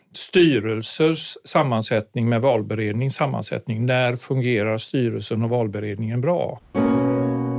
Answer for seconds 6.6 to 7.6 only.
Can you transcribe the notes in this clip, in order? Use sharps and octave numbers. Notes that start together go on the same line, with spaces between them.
B2 A#3 C#4 F#4